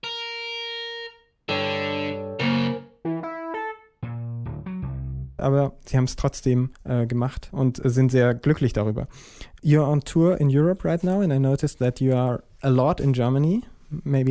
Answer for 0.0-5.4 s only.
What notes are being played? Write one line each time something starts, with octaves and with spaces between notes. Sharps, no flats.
A#4
G2 D3 A4 C#5
F#2 C#3 A#3 A#4 C5 G#5
E3
E4
A4
A#2
D1
F#3
C2